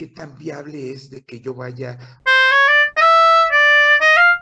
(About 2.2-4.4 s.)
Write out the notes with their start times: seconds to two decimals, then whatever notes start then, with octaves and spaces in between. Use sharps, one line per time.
2.27 C5
2.51 C#5
2.68 D5
2.97 D#5
3.01 E5
3.51 D5
4.01 D#5
4.17 F5